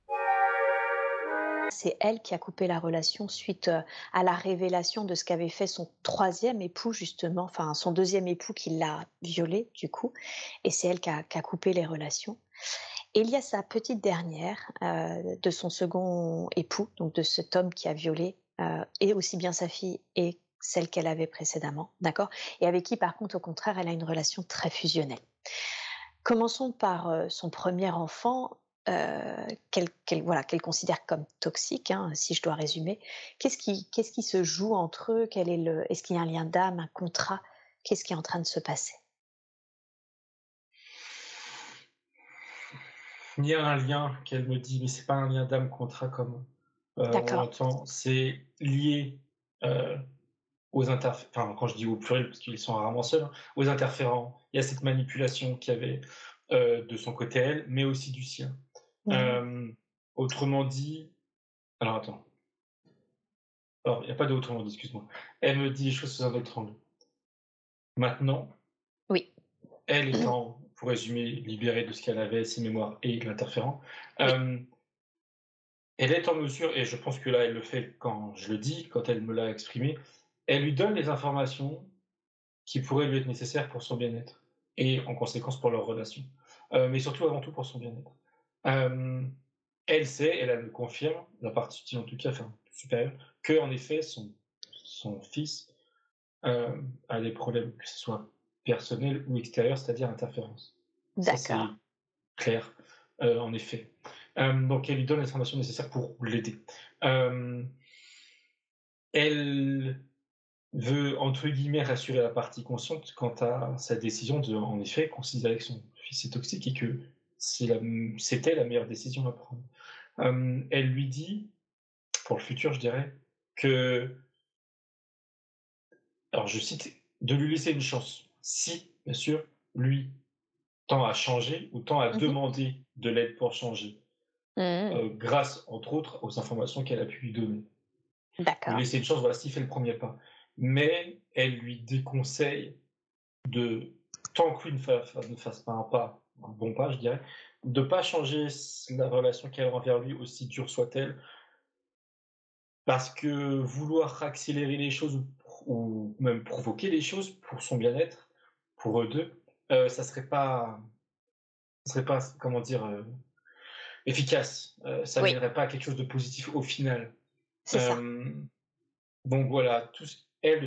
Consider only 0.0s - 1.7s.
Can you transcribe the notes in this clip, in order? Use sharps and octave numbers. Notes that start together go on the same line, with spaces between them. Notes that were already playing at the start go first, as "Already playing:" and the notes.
G4 A#4 C#5 G#5
G5
G5
D#4 G#4 B4
E5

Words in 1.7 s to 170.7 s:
c'est elle qui a coupé la relation suite euh, à la révélation de ce qu'avait fait son troisième époux, justement, enfin son deuxième époux qui l'a violée, du coup. Et c'est elle qui a, coupé les relations. Et il y a sa petite dernière euh, de son second époux, donc de cet homme qui a violé, euh, et aussi bien sa fille et celle qu'elle avait précédemment, d'accord? Et avec qui, par contre, au contraire, elle a une relation très fusionnelle. Commençons par euh, son premier enfant, euh, qu'elle voilà, qu'elle considère comme toxique, hein, si je dois résumer. Qu'est-ce qui, se joue entre eux? Quel est le, Est-ce qu'il y a un lien d'âme, un contrat? Qu'est-ce qui est en train de se passer? Il y a un lien qu'elle me dit, mais c'est pas un lien d'âme contrat comme euh, on entend. C'est lié euh, aux interférents, quand je dis au pluriel, parce qu'ils sont rarement seuls, hein, aux interférents. Il y a cette manipulation qu'il y avait euh, de son côté elle, mais aussi du sien. Euh, autrement dit, alors attends. Alors, il n'y a pas de autrement dit, excuse-moi. Elle me dit les choses sous un autre angle. Maintenant, oui. elle étant, pour résumer, libérée de ce qu'elle avait, ses mémoires et l'interférent, euh, elle est en mesure, et je pense que là elle le fait quand je le dis, quand elle me l'a exprimé, elle lui donne les informations qui pourraient lui être nécessaires pour son bien-être et en conséquence pour leur relation, euh, mais surtout avant tout pour son bien-être. Euh, elle sait, elle, elle le confirme, la partie en tout cas, enfin supérieure, que en effet son, son fils euh, a des problèmes, que ce soit personnels ou extérieurs, c'est-à-dire interférence. D'accord. Clair, en effet. donc elle lui donne les informations nécessaires pour l'aider. elle veut, entre guillemets, rassurer la partie consciente quant à sa décision de, en effet, considérer que son fils est toxique et que c'était la, meilleure décision à prendre. Euh, elle lui dit, pour le futur, je dirais, que, alors je cite, de lui laisser une chance. Si, bien sûr, lui tend à changer ou tend à mmh demander de l'aide pour changer, mmh. euh, grâce, entre autres, aux informations qu'elle a pu lui donner. D'accord. Lui laisser une chance, voilà, s'il fait le premier pas mais elle lui déconseille de, tant que lui ne fasse, pas un pas, un bon pas, je dirais, de pas changer la relation qu'elle a envers lui, aussi dure soit-elle, parce que vouloir accélérer les choses ou, même provoquer les choses pour son bien-être, pour eux deux, euh, ça serait pas, ça serait pas, comment dire, euh, efficace. Euh, ça ne mènerait pas à quelque chose de positif au final. Ça. Donc voilà, tout elle, de